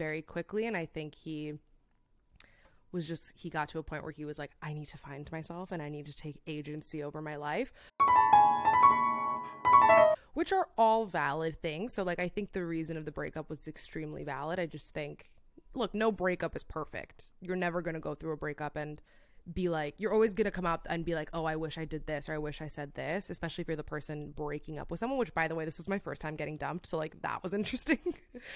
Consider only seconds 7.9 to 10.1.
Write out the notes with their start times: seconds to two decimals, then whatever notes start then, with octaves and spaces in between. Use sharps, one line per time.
8.00 C#6
8.08 B5
8.16 A5
8.33 G#5
8.65 A5
8.73 B5
8.83 C#6
8.91 B5
9.65 B5
9.73 C#6
9.82 A5
9.89 E5
9.97 D#5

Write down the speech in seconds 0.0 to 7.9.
very quickly. And I think he was just he got to a point where he was like I need to find myself and I need to take agency over my life,